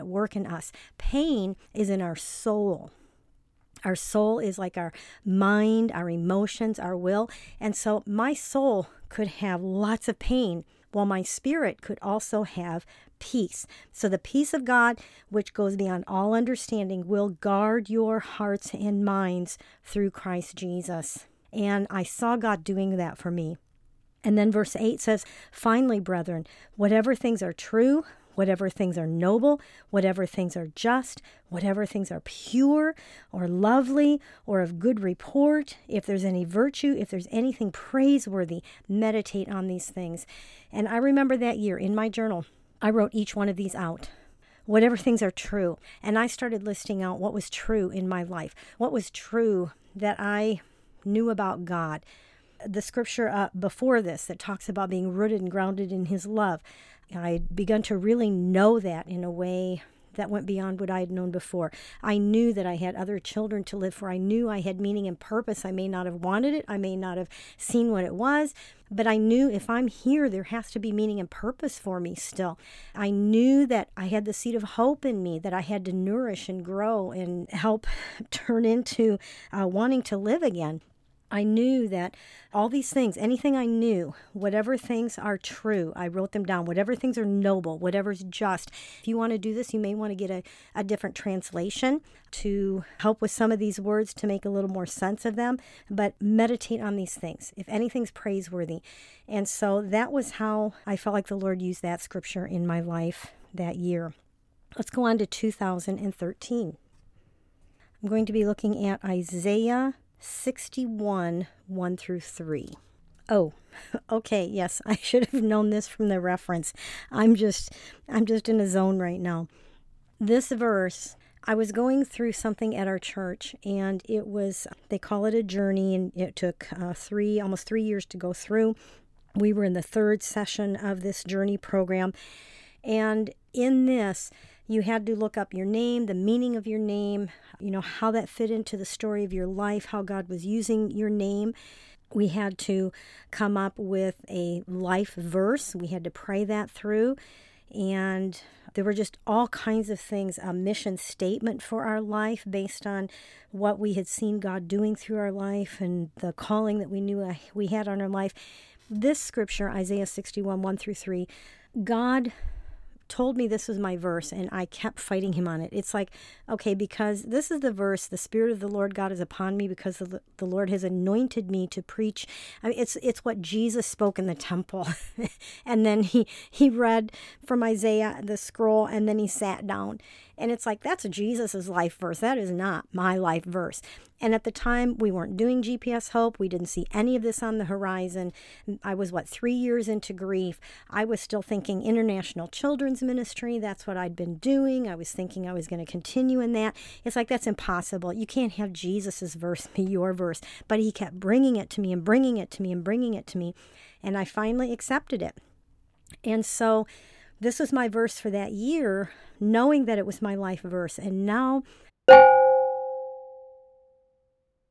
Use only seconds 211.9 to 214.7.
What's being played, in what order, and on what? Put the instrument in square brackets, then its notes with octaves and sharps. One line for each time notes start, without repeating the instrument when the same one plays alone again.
[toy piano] C5 G5 G#5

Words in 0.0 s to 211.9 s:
at work in us. Pain is in our soul. Our soul is like our mind, our emotions, our will. And so my soul could have lots of pain while my spirit could also have peace. So the peace of God, which goes beyond all understanding, will guard your hearts and minds through Christ Jesus. And I saw God doing that for me. And then verse 8 says, Finally, brethren, whatever things are true, whatever things are noble, whatever things are just, whatever things are pure or lovely or of good report, if there's any virtue, if there's anything praiseworthy, meditate on these things. And I remember that year in my journal, I wrote each one of these out whatever things are true. And I started listing out what was true in my life, what was true that I knew about God. The scripture uh, before this that talks about being rooted and grounded in His love. I'd begun to really know that in a way that went beyond what I had known before. I knew that I had other children to live for. I knew I had meaning and purpose. I may not have wanted it, I may not have seen what it was, but I knew if I'm here, there has to be meaning and purpose for me still. I knew that I had the seed of hope in me that I had to nourish and grow and help turn into uh, wanting to live again. I knew that all these things, anything I knew, whatever things are true, I wrote them down. Whatever things are noble, whatever's just. If you want to do this, you may want to get a, a different translation to help with some of these words to make a little more sense of them. But meditate on these things, if anything's praiseworthy. And so that was how I felt like the Lord used that scripture in my life that year. Let's go on to 2013. I'm going to be looking at Isaiah 61 1 through 3. Oh, okay, yes, I should have known this from the reference. I'm just I'm just in a zone right now. This verse I was going through something at our church, and it was, they call it a journey, and it took uh, three, almost three years to go through. We were in the third session of this journey program. And in this, you had to look up your name, the meaning of your name, you know, how that fit into the story of your life, how God was using your name. We had to come up with a life verse. We had to pray that through. And there were just all kinds of things a mission statement for our life based on what we had seen God doing through our life and the calling that we knew uh, we had on our life. This scripture, Isaiah 61 1 through 3, God told me this was my verse and I kept fighting him on it. It's like, okay, because this is the verse, the Spirit of the Lord God is upon me because the, the Lord has anointed me to preach. I mean, it's, it's what Jesus spoke in the temple. and then he, he read from Isaiah the scroll and then he sat down. And it's like, that's Jesus's life verse. That is not my life verse. And at the time, we weren't doing GPS Hope. We didn't see any of this on the horizon. I was, what, three years into grief. I was still thinking International Children's children's ministry. That's what I'd been doing. I was thinking I was going to continue in that. It's like that's impossible. You can't have Jesus's verse be your verse. But he kept bringing it to me and bringing it to me and bringing it to me. And I finally accepted it. And so this was my verse for that year, knowing that it was my life verse. And now